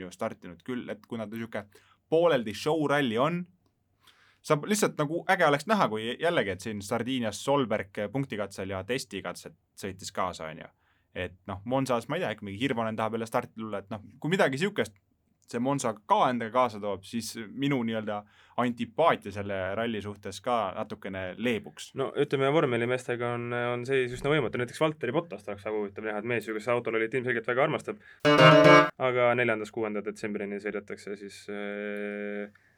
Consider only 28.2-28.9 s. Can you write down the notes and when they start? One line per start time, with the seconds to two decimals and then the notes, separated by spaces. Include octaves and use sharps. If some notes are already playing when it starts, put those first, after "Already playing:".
28.25 D3
28.38 C3 D#3
28.51 D3
28.64 D3 F3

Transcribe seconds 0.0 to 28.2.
ju startinud küll, et kuna ta niisugune pooleldi show ralli on, saab lihtsalt nagu äge oleks näha, kui jällegi, et siin Sardiinias Solberg punktikatsel ja testikatset sõitis kaasa, on ju. et noh, Monsas ma ei tea, äkki mingi Hirvonen tahab jälle starti tulla, et noh, kui midagi niisugust see Monza ka endaga kaasa toob, siis minu nii-öelda antipaatia selle ralli suhtes ka natukene leebuks. no ütleme, vormelimeestega on, on seis üsna võimatu, näiteks Valteri Botast oleks väga huvitav näha, et mees ju, kes autorallit ilmselgelt väga armastab,